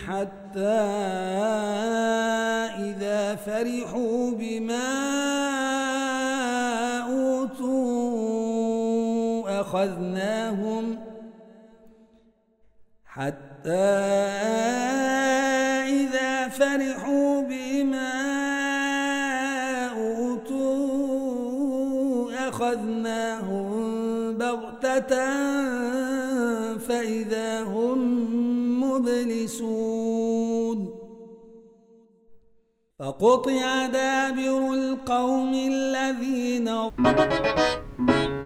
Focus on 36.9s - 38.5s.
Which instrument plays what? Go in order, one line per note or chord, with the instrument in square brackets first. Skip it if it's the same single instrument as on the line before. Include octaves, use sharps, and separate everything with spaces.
[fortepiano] B2
[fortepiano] C#3 [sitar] D#4 F#4
[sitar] D#4 F#4
C#4 E4
A3 C#4
B3 D#4
[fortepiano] B2
[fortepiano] C#3 [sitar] C#4 E4